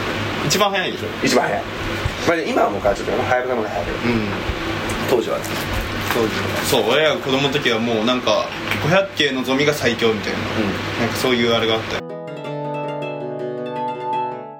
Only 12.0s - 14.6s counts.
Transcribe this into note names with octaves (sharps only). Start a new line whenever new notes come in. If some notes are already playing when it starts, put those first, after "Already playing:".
Already playing: E3 B3
G#3
D3 F5
E5
D3 D5 F5
B3
E5
G#3 F5
B2 E5 G#5
B2
B2
B3
A5
B3 G#5 B5
F5 A5
B2
F5 A5
B2 E5 G#5
A3